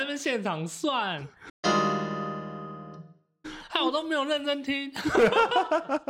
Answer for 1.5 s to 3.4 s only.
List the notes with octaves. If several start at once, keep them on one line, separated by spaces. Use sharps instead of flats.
D#2 G3 G#3 D4 F4 F#4